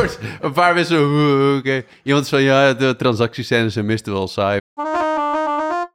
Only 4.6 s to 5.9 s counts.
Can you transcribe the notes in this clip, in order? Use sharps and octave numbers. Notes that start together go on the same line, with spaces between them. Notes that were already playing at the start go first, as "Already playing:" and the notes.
D4
D#4
F4
D#4
D4
D#4
D4
D#4
F4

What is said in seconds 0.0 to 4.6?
een paar mensen, oké. Okay. Iemand van, ja, de transactiescènes zijn meestal wel saai.